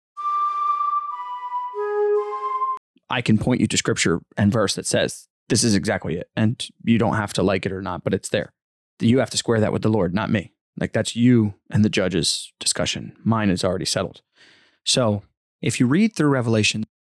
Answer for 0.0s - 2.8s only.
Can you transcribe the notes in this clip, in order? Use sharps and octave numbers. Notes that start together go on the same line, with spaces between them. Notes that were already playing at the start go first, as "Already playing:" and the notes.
D6
B5
G#4
C6